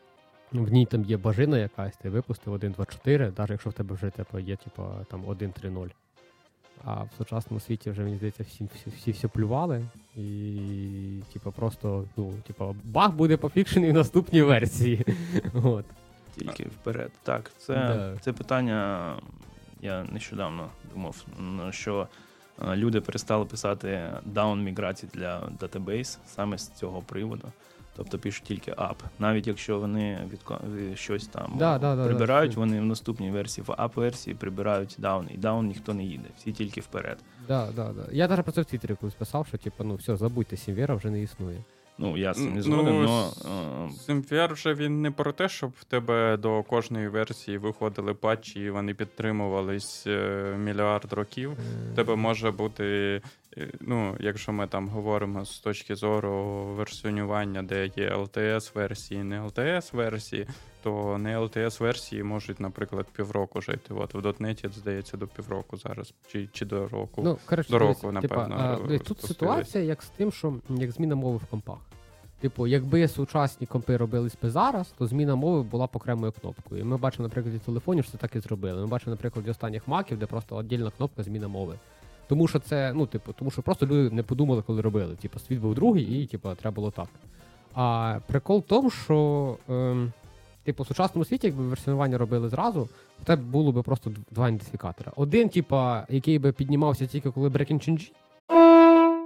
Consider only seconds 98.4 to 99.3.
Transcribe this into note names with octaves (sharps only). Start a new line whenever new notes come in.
E4